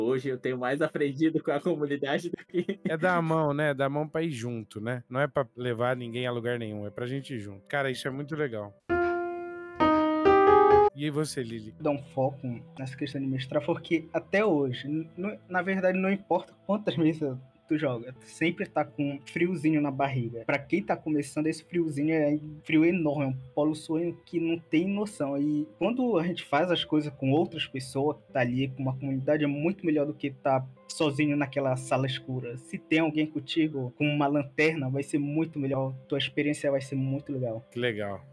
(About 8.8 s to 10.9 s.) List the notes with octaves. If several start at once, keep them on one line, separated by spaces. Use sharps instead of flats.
F4
D#4
G4
G#4
G#4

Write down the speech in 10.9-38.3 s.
E aí você, Lili? Dar um foco nessa questão de mestrar, porque até hoje, na verdade, não importa quantas mesas tu joga, tu sempre tá com um friozinho na barriga. Pra quem tá começando, esse friozinho é um frio enorme, é um polo sonho que não tem noção. E quando a gente faz as coisas com outras pessoas, tá ali com uma comunidade, é muito melhor do que tá sozinho naquela sala escura. Se tem alguém contigo com uma lanterna, vai ser muito melhor. Tua experiência vai ser muito legal. Que legal.